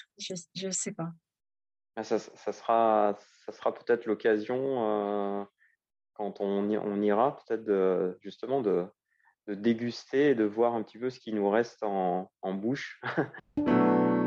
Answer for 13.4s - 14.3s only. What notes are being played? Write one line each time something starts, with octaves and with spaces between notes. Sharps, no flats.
D4
B2 F#3 A3 B3 E4